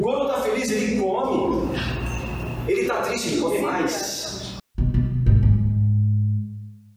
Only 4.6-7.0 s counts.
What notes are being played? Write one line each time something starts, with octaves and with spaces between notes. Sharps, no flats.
B2
B2
G#2
G#2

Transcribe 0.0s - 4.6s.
gordo tá feliz, ele come. Ele tá triste, ele come mais.